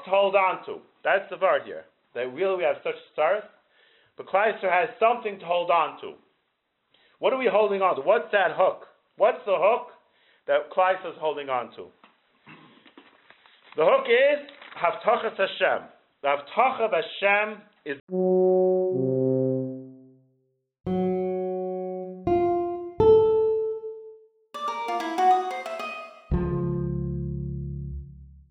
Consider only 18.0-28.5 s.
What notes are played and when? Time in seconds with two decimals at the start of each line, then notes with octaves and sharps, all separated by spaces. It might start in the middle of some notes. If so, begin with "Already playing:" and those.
18.11 F#3
18.94 C3
20.87 F#3
22.27 F4
23.00 A4
24.54 D5
24.68 A#4
24.88 F4
25.00 E4
25.18 F#4
25.31 D#6
25.51 C5
25.66 E5
25.79 D#5
26.31 C#2 F3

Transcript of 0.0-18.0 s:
to hold on to. That's the word here. That really we have such stars, but Chrysler has something to hold on to. What are we holding on to? What's that hook? What's the hook that Kleist is holding on to? The hook is Havtachas Hashem. The Havtach of Hashem is